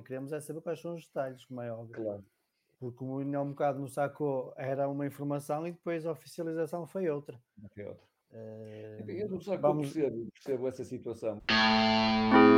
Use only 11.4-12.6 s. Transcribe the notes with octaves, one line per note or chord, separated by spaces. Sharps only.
A2
C4 E4 G#4